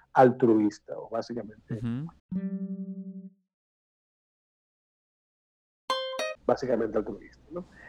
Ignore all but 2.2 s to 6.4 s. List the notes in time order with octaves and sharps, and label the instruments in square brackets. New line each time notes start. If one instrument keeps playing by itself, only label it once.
[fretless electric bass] F#3 G3
[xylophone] C5 [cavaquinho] C6
[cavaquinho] D#5